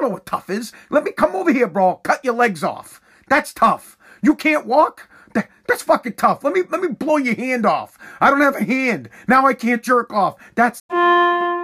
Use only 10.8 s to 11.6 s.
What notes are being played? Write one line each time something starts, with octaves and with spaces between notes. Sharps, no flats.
F4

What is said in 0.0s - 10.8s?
know what tough is. Let me come over here, bro. Cut your legs off. That's tough. You can't walk? That, that's fucking tough. Let me let me blow your hand off. I don't have a hand. Now I can't jerk off. That's